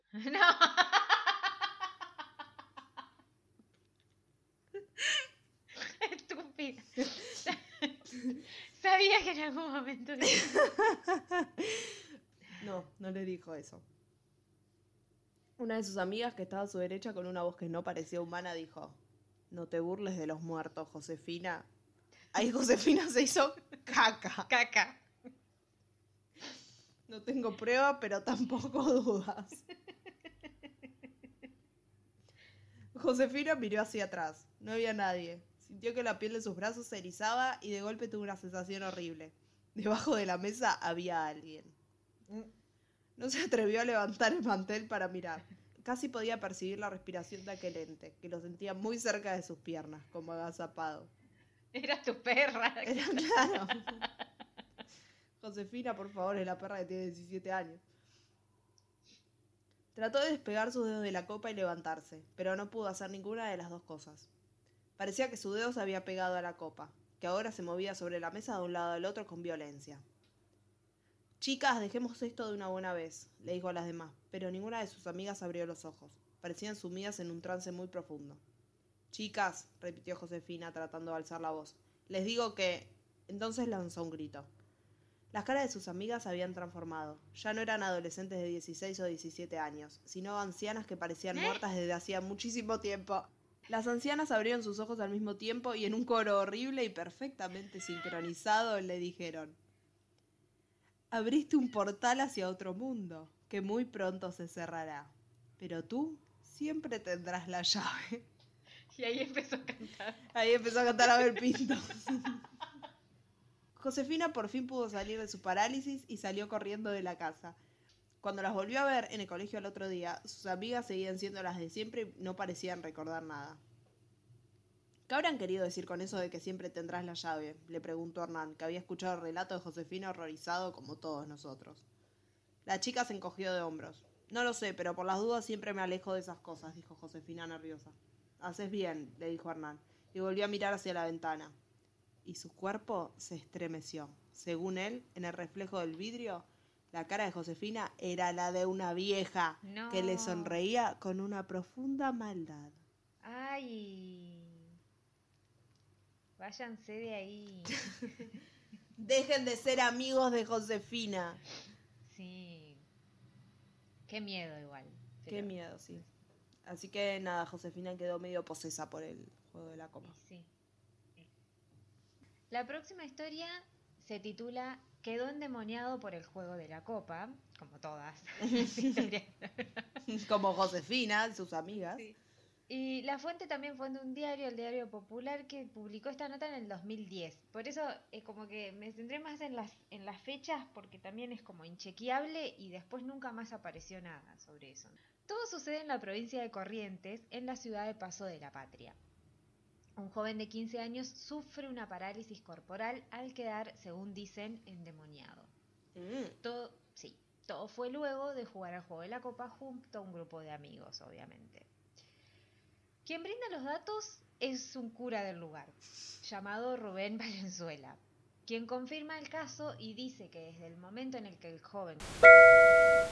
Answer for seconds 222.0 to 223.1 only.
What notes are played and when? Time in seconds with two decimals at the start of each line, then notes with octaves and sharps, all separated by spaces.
222.23 B4 E5 F6 B6 C#7